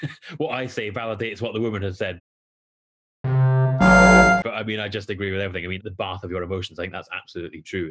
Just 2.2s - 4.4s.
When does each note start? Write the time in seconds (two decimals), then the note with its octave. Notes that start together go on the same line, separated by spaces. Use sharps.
3.24 C3
3.80 A1 F#3 F5